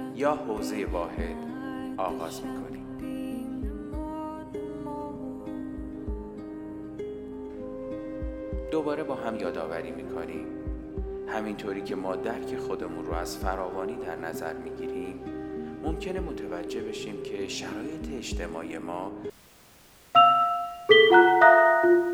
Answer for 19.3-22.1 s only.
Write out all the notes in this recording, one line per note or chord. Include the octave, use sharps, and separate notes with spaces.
F5 E6 F7
G#4 A4 B6 G7
F4 F#5 A#5 F#6
E5 F5 A#5 D#6 F#6 A#6
F4